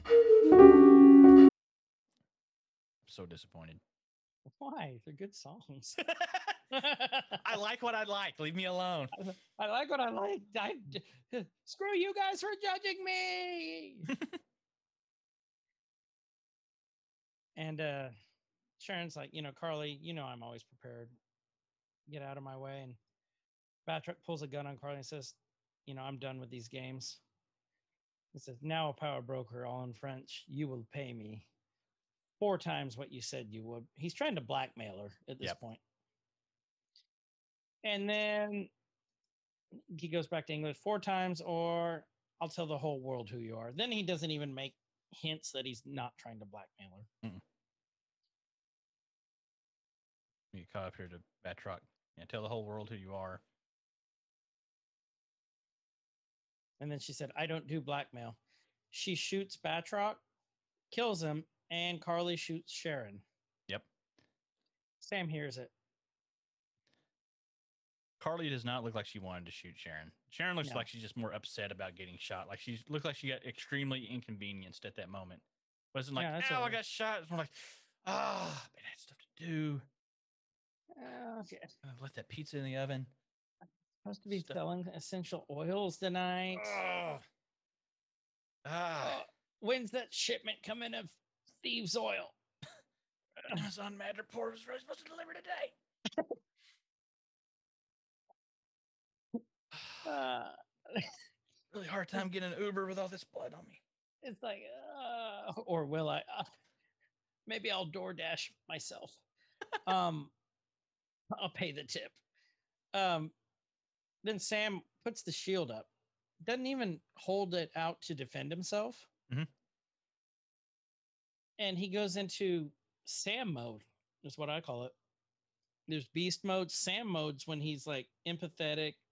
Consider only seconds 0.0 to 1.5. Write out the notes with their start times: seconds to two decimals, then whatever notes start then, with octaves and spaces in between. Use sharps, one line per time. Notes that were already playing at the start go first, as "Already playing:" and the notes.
0.09 A#4
0.27 A4
0.42 D#4
0.52 F#4
0.59 C#4 G4
0.68 D4
0.77 C#4
1.24 F#4